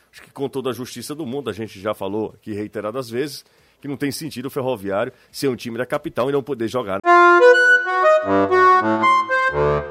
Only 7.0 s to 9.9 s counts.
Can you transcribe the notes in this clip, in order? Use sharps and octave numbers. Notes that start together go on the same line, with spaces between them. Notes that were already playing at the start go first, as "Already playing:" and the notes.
F4
B4
F#6
F#4
D#5
G2
F#4
A2
C6
C5
D2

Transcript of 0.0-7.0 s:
Acho que com toda a justiça do mundo, a gente já falou aqui reiteradas vezes que não tem sentido o Ferroviário ser um time da capital e não poder jogar